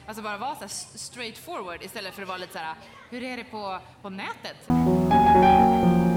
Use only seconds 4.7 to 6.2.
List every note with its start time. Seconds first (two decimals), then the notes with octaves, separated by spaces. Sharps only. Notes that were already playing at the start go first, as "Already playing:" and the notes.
Already playing: E2 E3 B3
4.86 F#3
5.11 D#2 G#5
5.26 G#5
5.35 F#3
5.43 G5
5.59 A#3
5.83 F3